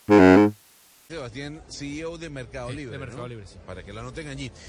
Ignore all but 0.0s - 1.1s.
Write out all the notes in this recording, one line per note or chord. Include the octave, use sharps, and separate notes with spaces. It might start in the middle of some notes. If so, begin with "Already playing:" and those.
G#2
F#2
G#2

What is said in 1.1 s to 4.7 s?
Sebastián, CEO de Mercado sí, Libre. De Mercado ¿no? Libre, sí. Para que la anoten allí.